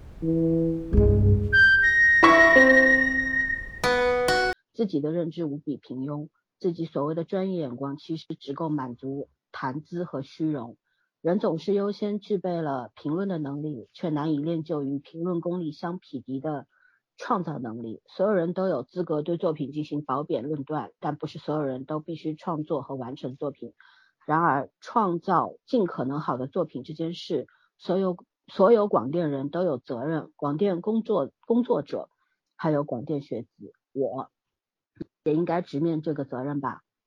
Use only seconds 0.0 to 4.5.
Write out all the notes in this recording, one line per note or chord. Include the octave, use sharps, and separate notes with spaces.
E3
C2 G2 G#3
G6
A#6
E4 E5 C#6
C4
B3
F#4